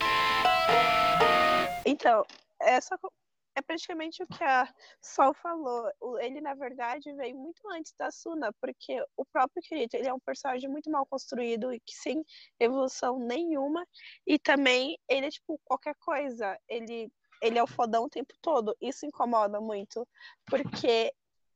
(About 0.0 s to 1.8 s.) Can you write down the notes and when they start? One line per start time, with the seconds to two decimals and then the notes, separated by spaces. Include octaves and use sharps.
0.01 C4 E4 A4 C6
0.45 E4 E5 F#5
0.69 E3 A#3 B3 D4 A#4 F5
1.20 E2 F#3 A4 A#4 D#5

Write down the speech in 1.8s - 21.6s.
então, é só é praticamente o que a Sol falou. Ele, na verdade, veio muito antes da Suna, porque o próprio Kirito, ele é um personagem muito mal construído e que sem evolução nenhuma. E também ele é tipo qualquer coisa. Ele, ele é o fodão o tempo todo. Isso incomoda muito, porque